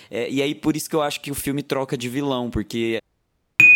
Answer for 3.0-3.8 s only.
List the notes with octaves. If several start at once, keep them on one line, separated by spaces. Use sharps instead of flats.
D#7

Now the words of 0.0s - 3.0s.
é, e aí por isso que eu acho que o filme troca de vilão, porque